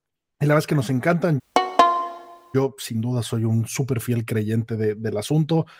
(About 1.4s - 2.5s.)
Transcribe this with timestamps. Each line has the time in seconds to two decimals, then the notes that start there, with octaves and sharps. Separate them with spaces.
1.56 F#4
1.79 F4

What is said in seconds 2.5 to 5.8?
Yo, sin duda, soy un súper fiel creyente del asunto.